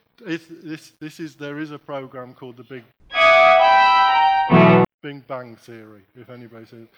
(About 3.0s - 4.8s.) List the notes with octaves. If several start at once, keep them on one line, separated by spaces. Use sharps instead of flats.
E5 F#5 D6 D#6 G#6
G5 B5 E6
G5 A#5
B2 E3 F#3 A3 B3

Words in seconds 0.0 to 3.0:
It, this, this is, there is a program called the Big